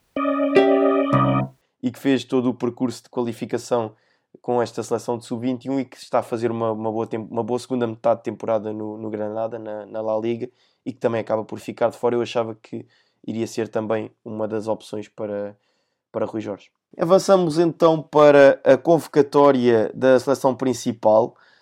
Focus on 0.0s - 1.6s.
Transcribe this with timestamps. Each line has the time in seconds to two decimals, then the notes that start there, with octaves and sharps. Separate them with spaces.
0.16 C#4 D5 D#5
0.56 G4 E5
1.13 C2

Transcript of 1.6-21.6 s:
e que fez todo o percurso de qualificação com esta seleção de sub-21 e que está a fazer uma, uma, boa, uma boa segunda metade de temporada no, no Granada, na, na La Liga, e que também acaba por ficar de fora. Eu achava que iria ser também uma das opções para, para Rui Jorge. Avançamos então para a convocatória da seleção principal